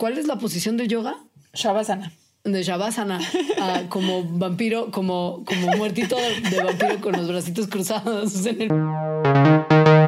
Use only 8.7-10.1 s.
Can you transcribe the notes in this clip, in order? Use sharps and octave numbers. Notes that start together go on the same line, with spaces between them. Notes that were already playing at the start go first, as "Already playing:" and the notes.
Already playing: D#3
C#3
C#3
D#3
D#3
D#3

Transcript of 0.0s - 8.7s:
¿Cuál es la posición del yoga? Shavasana. De Shavasana a como vampiro, como, como muertito de vampiro con los bracitos cruzados en el